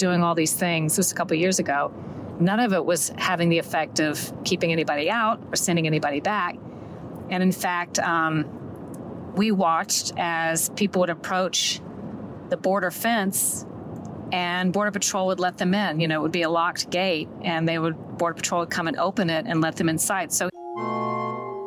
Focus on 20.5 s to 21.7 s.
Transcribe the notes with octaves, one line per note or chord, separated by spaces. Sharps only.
F4 F5 G#5
B2 A3 C6
F5
G4 G#5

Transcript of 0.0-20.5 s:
doing all these things. This was a couple years ago. None of it was having the effect of keeping anybody out or sending anybody back. And in fact, um, we watched as people would approach the border fence and border patrol would let them in you know it would be a locked gate and they would border patrol would come and open it and let them inside so